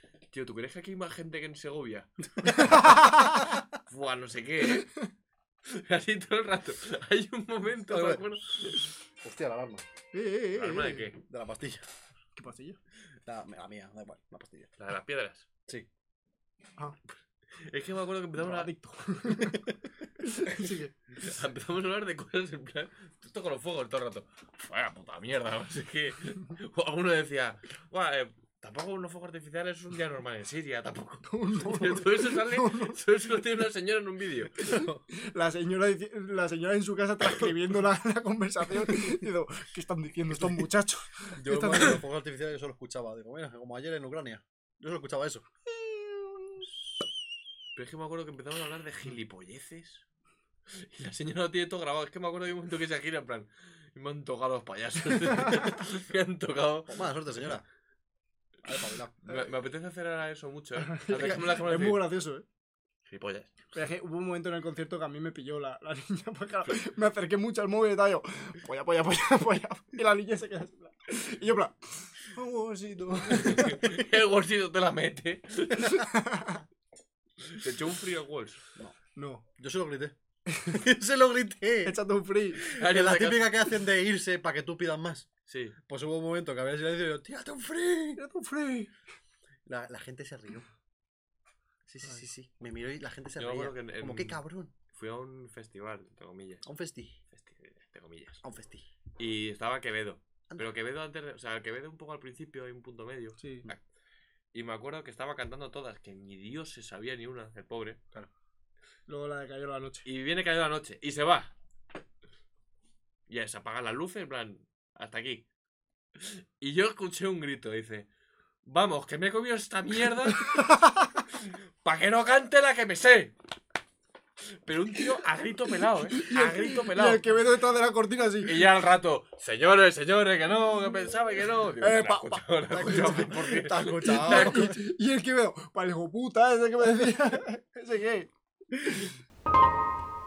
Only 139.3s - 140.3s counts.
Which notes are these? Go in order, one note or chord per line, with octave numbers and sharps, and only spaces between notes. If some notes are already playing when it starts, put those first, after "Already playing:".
D#6
C6
A#5